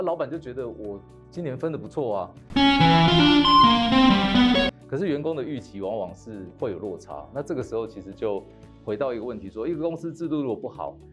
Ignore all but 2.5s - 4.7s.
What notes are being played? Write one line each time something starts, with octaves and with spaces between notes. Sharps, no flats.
C#4
E3
F4
D4
C6
A#3
C4
G3
B3
C#5